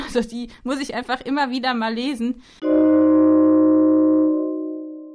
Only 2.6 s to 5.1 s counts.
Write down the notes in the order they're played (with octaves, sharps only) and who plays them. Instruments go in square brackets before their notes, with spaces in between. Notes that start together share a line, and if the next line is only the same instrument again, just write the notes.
[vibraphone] D#4 F#4 C5 D5 D#5 C6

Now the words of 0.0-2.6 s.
Also die muss ich einfach immer wieder mal lesen,